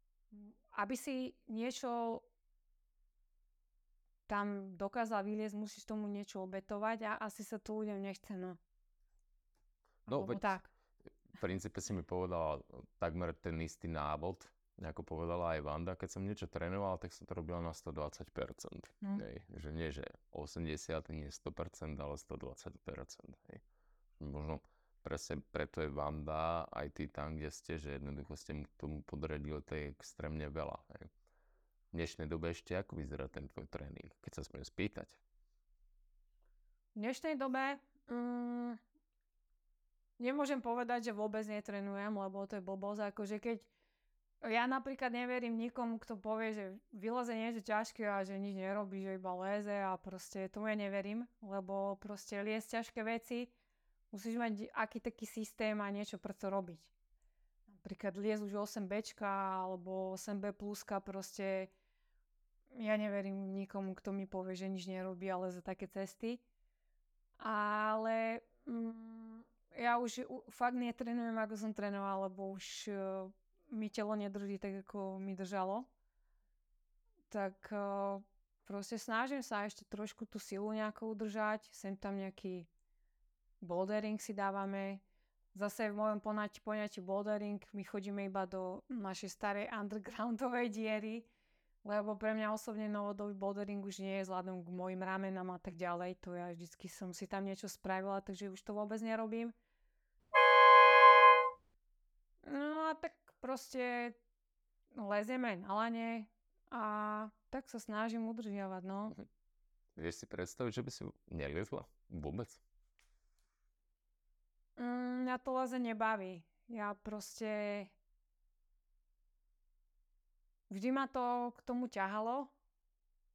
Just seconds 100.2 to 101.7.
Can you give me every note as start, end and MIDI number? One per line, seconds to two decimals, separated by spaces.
100.35 101.47 71
100.35 101.47 73
100.35 101.47 75
100.35 101.47 80
100.35 101.47 84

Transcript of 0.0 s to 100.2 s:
aby si niečo tam dokázal vyliezť, musíš tomu niečo obetovať a asi sa to ľuďom nechce, no. No, veď tak. v princípe si mi povedala takmer ten istý návod, ako povedala aj Vanda, keď som niečo trénoval, tak som to robil na 120%. Hm. Hej. Že nie, že 80, nie 100%, ale 120%. Hej. Možno presne preto je Vanda aj ty tam, kde ste, že jednoducho ste mu k tomu podredili, to je extrémne veľa. Hej. V dnešnej dobe ešte ako vyzerá ten tvoj tréning, keď sa smiem spýtať? V dnešnej dobe mm, nemôžem povedať, že vôbec netrenujem, lebo to je blbosť. Akože keď ja napríklad neverím nikomu, kto povie, že vylezenie je ťažké a že nič nerobí, že iba léze a proste tomu ja neverím, lebo proste liesť ťažké veci, musíš mať aký taký systém a niečo pre to robiť. Napríklad liez už 8Bčka alebo 8B pluska proste ja neverím nikomu, kto mi povie, že nič nerobí, ale za také cesty. Ale mm, ja už fakt netrenujem, ako som trénovala, lebo už uh, mi telo nedrží tak, ako mi držalo. Tak uh, proste snažím sa ešte trošku tú silu nejako udržať. Sem tam nejaký bouldering si dávame. Zase v mojom poňatí, poňatí bouldering my chodíme iba do našej starej undergroundovej diery, lebo pre mňa osobne novodobý bouldering už nie je vzhľadom k mojim ramenám a tak ďalej. To ja vždycky som si tam niečo spravila, takže už to vôbec nerobím.